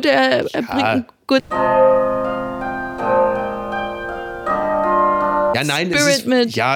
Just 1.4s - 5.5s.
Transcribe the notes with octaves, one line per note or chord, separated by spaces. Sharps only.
C3 F3 G#3 D#5
F5
G5
A#2 F3 G#3 G5
G5
G5
F5
D3 G3 D#5
F4
D4